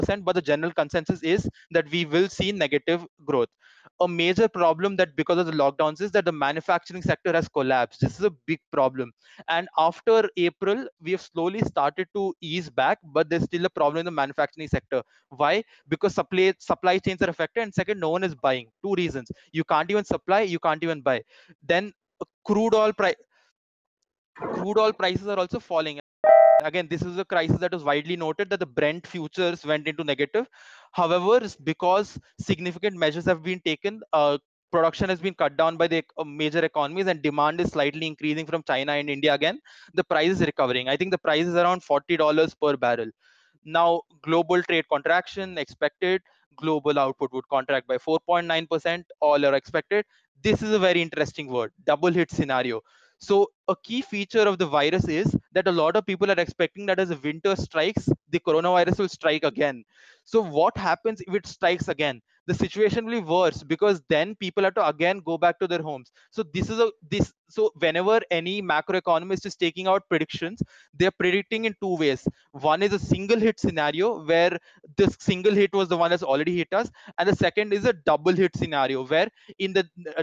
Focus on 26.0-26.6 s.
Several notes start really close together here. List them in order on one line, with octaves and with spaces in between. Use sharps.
D#5 G5 E5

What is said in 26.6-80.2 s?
Again, this is a crisis that was widely noted that the Brent futures went into negative. However, because significant measures have been taken, uh, production has been cut down by the uh, major economies and demand is slightly increasing from China and India again, the price is recovering. I think the price is around $40 per barrel. Now, global trade contraction expected, global output would contract by 4.9%, all are expected. This is a very interesting word, double hit scenario. So a key feature of the virus is that a lot of people are expecting that as winter strikes, the coronavirus will strike again. So what happens if it strikes again? The situation will be worse because then people have to again go back to their homes. So this is a this so whenever any macroeconomist is taking out predictions, they're predicting in two ways. One is a single hit scenario where this single hit was the one that's already hit us, and the second is a double hit scenario where in the